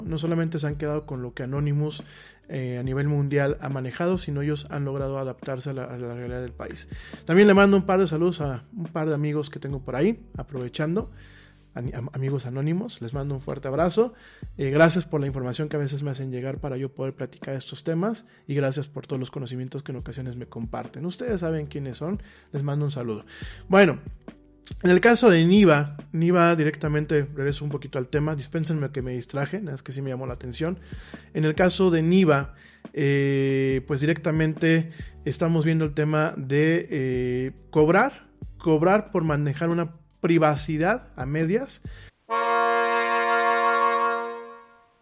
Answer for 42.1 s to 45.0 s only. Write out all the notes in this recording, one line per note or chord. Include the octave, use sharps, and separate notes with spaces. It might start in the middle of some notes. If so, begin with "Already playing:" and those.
A#3 F4 C#5